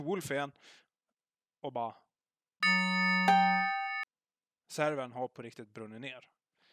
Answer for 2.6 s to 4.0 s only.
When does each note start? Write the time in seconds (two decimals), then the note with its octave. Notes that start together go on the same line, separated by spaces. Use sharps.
2.63 F#3 D#6 A6 C#7
3.28 G5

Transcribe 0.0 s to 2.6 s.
Wolf igen och bara